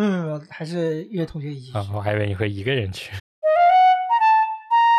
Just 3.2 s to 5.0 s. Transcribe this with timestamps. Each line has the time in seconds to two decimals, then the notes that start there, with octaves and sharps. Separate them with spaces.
3.43 D#5
3.56 F5
3.70 F#5
4.10 A#5
4.20 A5
4.71 A#5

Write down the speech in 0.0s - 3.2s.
嗯，还是约同学一起去，啊、我还以为你会一个人去。